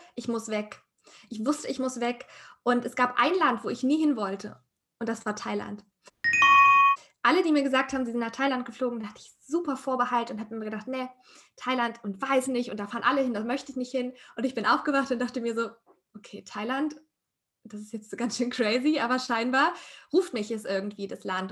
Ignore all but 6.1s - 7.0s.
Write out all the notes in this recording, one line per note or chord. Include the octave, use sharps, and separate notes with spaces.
A#6
D#7
C#6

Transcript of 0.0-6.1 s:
ich muss weg. Ich wusste, ich muss weg. Und es gab ein Land, wo ich nie hin wollte. Und das war Thailand.